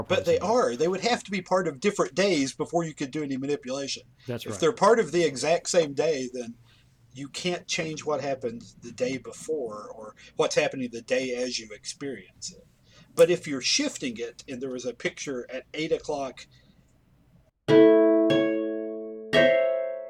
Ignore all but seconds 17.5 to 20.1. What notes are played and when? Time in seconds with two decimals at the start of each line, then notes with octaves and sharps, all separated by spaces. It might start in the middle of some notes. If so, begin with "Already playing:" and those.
17.68 A3 E4
18.30 C#5
19.33 C5 C#5 E5 A#5